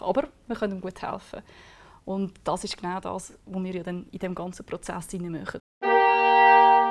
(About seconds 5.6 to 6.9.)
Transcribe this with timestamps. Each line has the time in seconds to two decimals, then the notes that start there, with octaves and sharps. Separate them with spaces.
5.83 A#3 G4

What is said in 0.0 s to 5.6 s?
Aber wir können ihm gut helfen. Und das ist genau das, was wir ja dann in dem ganzen Prozess machen.